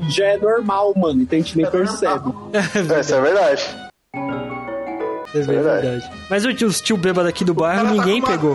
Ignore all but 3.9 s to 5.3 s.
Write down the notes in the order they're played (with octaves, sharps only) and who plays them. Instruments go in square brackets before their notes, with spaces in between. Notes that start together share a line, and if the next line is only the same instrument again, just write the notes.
[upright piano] C#3 C#4 B5 [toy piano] G5 A5
[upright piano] B1 G#4 [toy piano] B4 D5 E6
[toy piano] G4 G5
E4 C#5
[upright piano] E4 [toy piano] F#5 G#5
[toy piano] F#4 A4 D#5 [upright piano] B4 B5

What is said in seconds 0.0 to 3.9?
Já é normal, mano. Então a gente nem percebe. Essa é verdade.